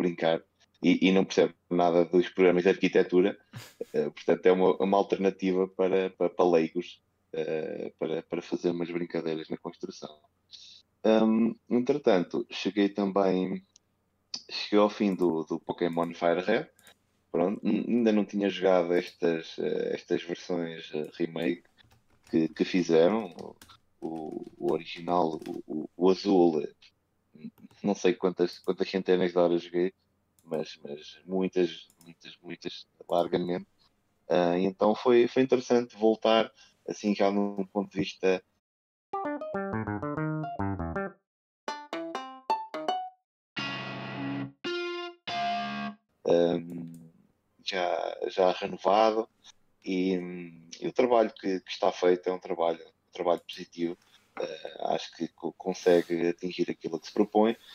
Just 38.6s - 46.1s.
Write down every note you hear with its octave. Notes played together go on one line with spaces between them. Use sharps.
G4
D4
D#5
G3
A2
G#2
D3
D#3
F5
G2
E2
G3
D4
E3
C4
A5
D#3
F#5
C2 C#4
F4
G#3 F5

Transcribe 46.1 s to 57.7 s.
ahm, já, já renovado. E, e o trabalho que, que está feito é um trabalho, um trabalho positivo. Ah, acho que co- consegue atingir aquilo que se propõe,